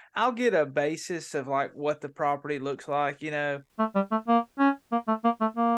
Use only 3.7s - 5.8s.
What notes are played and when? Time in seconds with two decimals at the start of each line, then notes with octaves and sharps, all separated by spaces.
3.79 A3
3.95 G3
4.11 A3
4.28 A#3
4.59 C#4
4.92 A#3
5.08 A3
5.24 A#3
5.41 A3
5.57 A#3